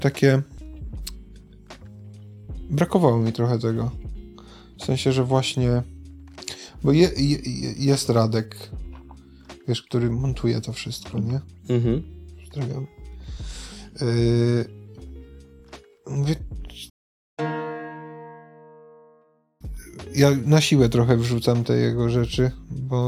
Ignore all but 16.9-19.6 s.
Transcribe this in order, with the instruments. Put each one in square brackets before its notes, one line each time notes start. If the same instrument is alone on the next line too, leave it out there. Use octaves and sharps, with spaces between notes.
[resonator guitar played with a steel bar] D#3 A#3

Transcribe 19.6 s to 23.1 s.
ja na siłę trochę wrzucam te jego rzeczy, bo